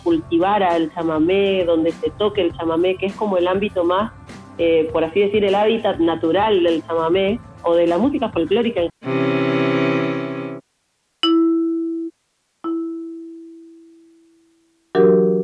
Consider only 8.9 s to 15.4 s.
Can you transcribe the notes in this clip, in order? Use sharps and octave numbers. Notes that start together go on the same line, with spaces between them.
C3 E3 C#4
E4
E4
E3 F#3 D4 F#4 G4 A#4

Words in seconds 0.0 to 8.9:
cultivara el chamamé, donde se toque el chamamé, que es como el ámbito más, eh, por así decir, el hábitat natural del chamamé o de la música folclórica en